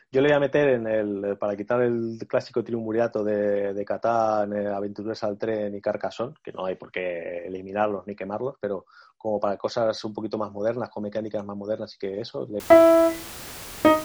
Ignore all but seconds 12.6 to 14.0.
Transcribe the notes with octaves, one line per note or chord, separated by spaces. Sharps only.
E4
D#4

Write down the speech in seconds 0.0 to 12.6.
Yo le voy a meter en el, para quitar el clásico triunvirato de, de Catán, eh, Aventureros al Tren y Carcassonne, que no hay por qué eliminarlos ni quemarlos, pero como para cosas un poquito más modernas, con mecánicas más modernas y que eso, le